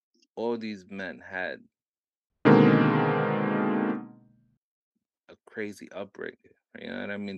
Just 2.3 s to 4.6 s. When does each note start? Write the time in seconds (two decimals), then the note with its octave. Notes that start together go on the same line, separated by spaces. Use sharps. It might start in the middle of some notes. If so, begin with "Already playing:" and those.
2.45 B2 D3 D#3 G#3 A#3 C4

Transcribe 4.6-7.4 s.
a crazy upbringing. You know what I mean?